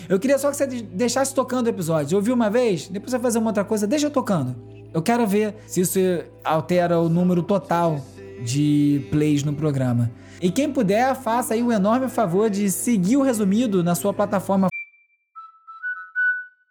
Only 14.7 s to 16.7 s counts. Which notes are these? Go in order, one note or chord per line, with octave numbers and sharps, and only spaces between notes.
D7
E6
E6
F#6
E6
F#6